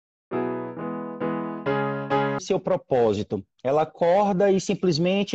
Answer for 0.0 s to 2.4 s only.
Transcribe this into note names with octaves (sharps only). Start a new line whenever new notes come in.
B2 F#3 B3 E4 G#4
E3 G#3 B3
E3 G#3 B3
C#3 G#3 C#4 G#4
C#3 G#3 C#4 G#4